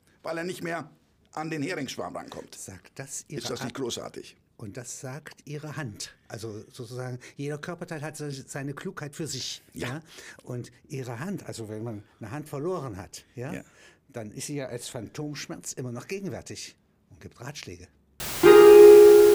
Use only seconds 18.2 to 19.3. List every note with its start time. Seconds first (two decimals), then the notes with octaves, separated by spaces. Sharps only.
18.43 F4 G4 G#4 A#4